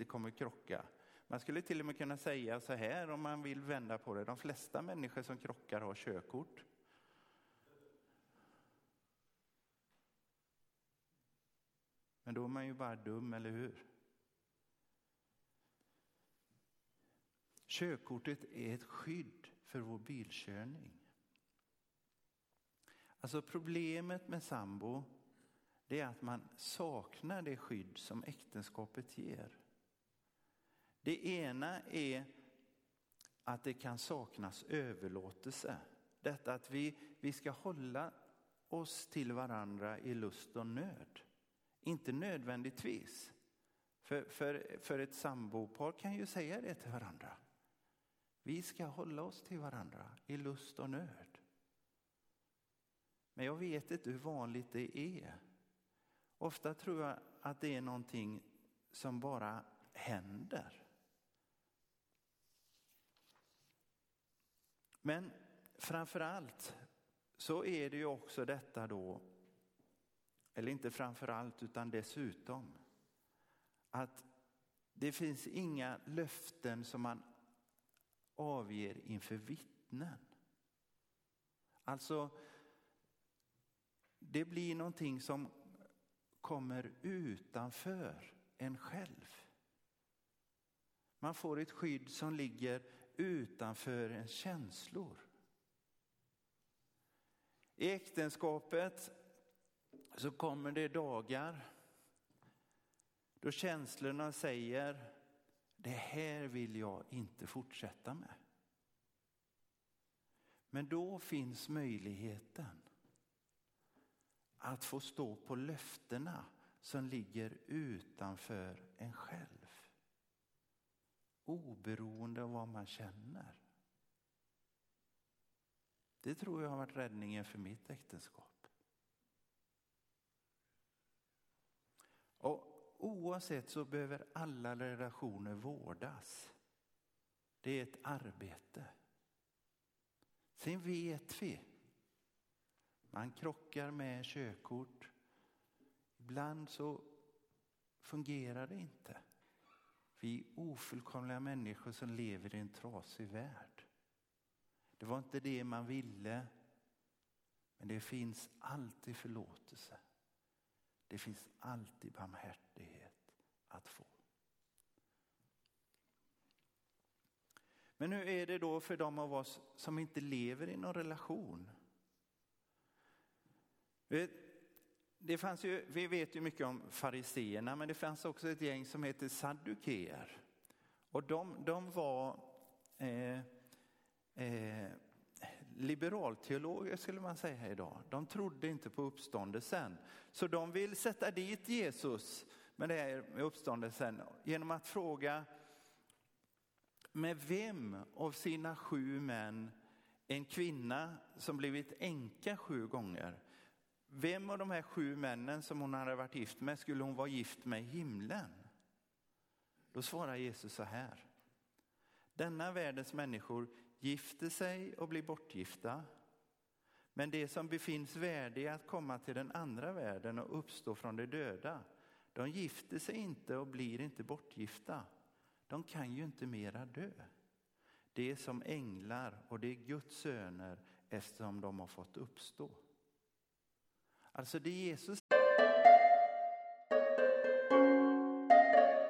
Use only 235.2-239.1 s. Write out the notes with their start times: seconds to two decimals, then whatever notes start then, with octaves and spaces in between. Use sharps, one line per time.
235.31 C5 D5
235.58 D5 E5
235.84 D#5 F5
236.91 C#5 D#5
237.18 C5 D5
237.44 C5
237.70 C#4 F#4 A#4 C5
238.50 D#5 F5
238.73 D5
238.77 C#5 D#5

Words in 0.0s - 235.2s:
kommer krocka. Man skulle till och med kunna säga så här om man vill vända på det. De flesta människor som krockar har körkort. Men då är man ju bara dum, eller hur? Körkortet är ett skydd för vår bilkörning. Alltså problemet med sambo det är att man saknar det skydd som äktenskapet ger. Det ena är att det kan saknas överlåtelse. Detta att vi, vi ska hålla oss till varandra i lust och nöd. Inte nödvändigtvis. För, för, för ett sambopar kan ju säga det till varandra. Vi ska hålla oss till varandra i lust och nöd. Men jag vet inte hur vanligt det är. Ofta tror jag att det är någonting som bara händer. Men framför allt så är det ju också detta då, eller inte framför allt utan dessutom, att det finns inga löften som man avger inför vittnen. Alltså, det blir någonting som kommer utanför en själv. Man får ett skydd som ligger utanför ens känslor. I äktenskapet så kommer det dagar då känslorna säger det här vill jag inte fortsätta med. Men då finns möjligheten att få stå på löftena som ligger utanför en själv. Oberoende av vad man känner. Det tror jag har varit räddningen för mitt äktenskap. Och oavsett så behöver alla relationer vårdas. Det är ett arbete. Sen vet vi, man krockar med körkort. Ibland så fungerar det inte. Vi är ofullkomliga människor som lever i en trasig värld. Det var inte det man ville, men det finns alltid förlåtelse. Det finns alltid barmhärtighet att få. Men hur är det då för de av oss som inte lever i någon relation? Det fanns ju, vi vet ju mycket om fariseerna, men det fanns också ett gäng som heter saddukeer. Och de, de var eh, eh, liberalteologer skulle man säga idag. De trodde inte på uppståndelsen. Så de vill sätta dit Jesus med det här med uppståndelsen genom att fråga med vem av sina sju män en kvinna som blivit änka sju gånger, vem av de här sju männen som hon hade varit gift med skulle hon vara gift med i himlen? Då svarar Jesus så här. Denna världens människor gifter sig och blir bortgifta. Men det som befinns värdiga att komma till den andra världen och uppstå från de döda, de gifter sig inte och blir inte bortgifta. De kan ju inte mera dö. Det är som änglar och det är Guds söner eftersom de har fått uppstå. Alltså det Jesus